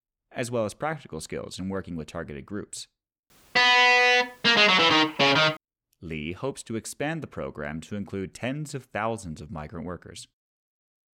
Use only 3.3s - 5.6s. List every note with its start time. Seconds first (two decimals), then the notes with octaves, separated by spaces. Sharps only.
3.56 B3
4.45 A#3
4.57 G#3
4.69 F#3
4.79 E3
4.91 D#3
5.20 C#3
5.36 D#3